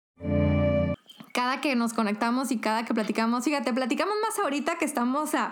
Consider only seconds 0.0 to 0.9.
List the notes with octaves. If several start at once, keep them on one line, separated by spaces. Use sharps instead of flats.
F2 D3 F3 G#3 D5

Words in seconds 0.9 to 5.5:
cada que nos conectamos y cada que platicamos, fíjate, platicamos más ahorita que estamos a